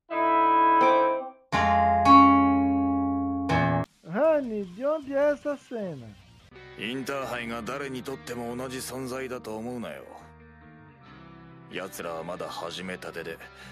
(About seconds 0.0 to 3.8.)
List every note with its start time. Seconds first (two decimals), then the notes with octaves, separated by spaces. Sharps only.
0.11 D3 D#4 E4
0.81 C4 D6
1.52 F2 G#3 F4 F5
2.05 C#4
3.49 E2 A#2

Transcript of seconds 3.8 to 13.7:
Rani, de onde é essa cena? インターハイが誰にとっても同じ存在だと思うなよ奴らはまだ始めたてで